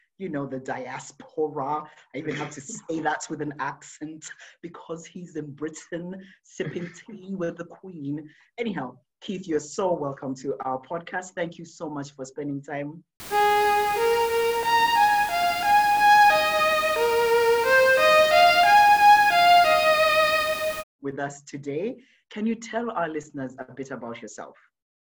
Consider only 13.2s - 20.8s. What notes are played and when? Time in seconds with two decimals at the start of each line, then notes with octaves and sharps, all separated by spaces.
13.32 G#4
13.99 A#4
14.31 A#4
14.65 A#5
14.98 G#5
15.31 F5
15.65 G#5
15.99 G#5
16.33 D#5
16.99 A#4
17.66 C5
17.99 D#5
18.33 F5
18.66 G#5
19.00 G#5
19.33 F5
19.67 D#5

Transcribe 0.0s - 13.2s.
you know, the diaspora. I even have to say that with an accent because he's in Britain sipping tea with the Queen. Anyhow, Keith, you're so welcome to our podcast. Thank you so much for spending time